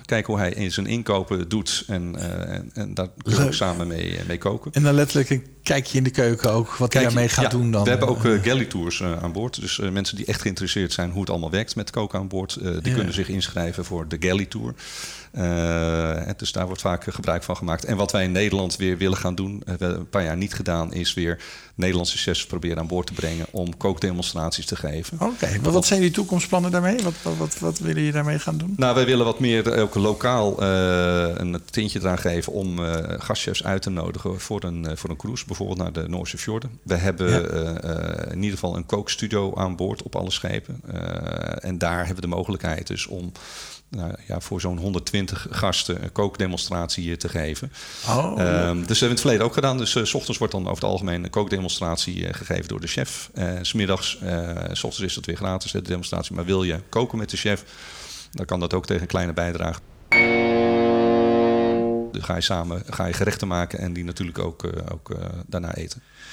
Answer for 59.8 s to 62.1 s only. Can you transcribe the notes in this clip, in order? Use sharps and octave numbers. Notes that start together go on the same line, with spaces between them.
F#2 A#2 F#3 C#7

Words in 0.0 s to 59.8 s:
Kijken hoe hij in zijn inkopen doet. En, en, en daar kun je ook samen mee, mee koken. En dan letterlijk een kijkje in de keuken ook, wat hij daarmee gaat ja, doen dan. We hebben ook galley tours aan boord. Dus mensen die echt geïnteresseerd zijn hoe het allemaal werkt met koken aan boord, die Ja. kunnen zich inschrijven voor de galley tour. Eh, dus daar wordt vaak eh, gebruik van gemaakt. En wat wij in Nederland weer willen gaan doen, hebben we een paar jaar niet gedaan, is weer Nederlandse chefs proberen aan boord te brengen om kookdemonstraties te geven. Oké, maar wat zijn die toekomstplannen daarmee? Wat, wat, wat, wat willen je daarmee gaan doen? Nou, wij willen wat meer eh, ook lokaal eh, een tintje eraan geven om eh, gastchefs uit te nodigen voor een, eh, voor een cruise. bijvoorbeeld naar de Noorse fjorden. We hebben in ieder geval een kookstudio aan boord op alle schepen. en daar hebben we de mogelijkheid dus om nou, ja, voor zo'n 120 gasten een kookdemonstratie te geven. Oh, um, dus we hebben in het verleden ook gedaan. Dus s ochtends wordt dan over het algemeen een kookdemonstratie gegeven door de chef. S smiddags, s ochtends is het weer gratis, de demonstratie. Maar wil je koken met de chef? dan kan dat ook tegen een kleine bijdrage.